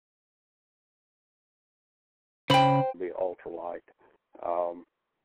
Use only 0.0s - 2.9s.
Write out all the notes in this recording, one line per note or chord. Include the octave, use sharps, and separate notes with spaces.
C#3 C5 G5 B5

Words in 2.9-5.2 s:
be ultralight. Um,